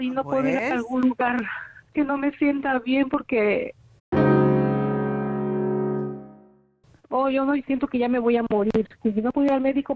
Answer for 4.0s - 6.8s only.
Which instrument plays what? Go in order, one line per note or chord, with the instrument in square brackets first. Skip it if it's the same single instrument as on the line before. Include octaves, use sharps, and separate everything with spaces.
[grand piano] C#2 [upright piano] F#3 C4 D#4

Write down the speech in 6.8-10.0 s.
oh, yo no siento que ya me voy a morir. Y no ir al médico